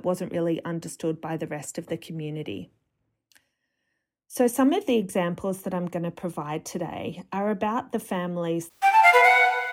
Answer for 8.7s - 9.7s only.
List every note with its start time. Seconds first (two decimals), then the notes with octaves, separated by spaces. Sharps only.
8.82 G5
8.93 A5
9.03 F5
9.13 B4
9.24 F#5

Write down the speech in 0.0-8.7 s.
wasn't really understood by the rest of the community. So, some of the examples that I'm going to provide today are about the families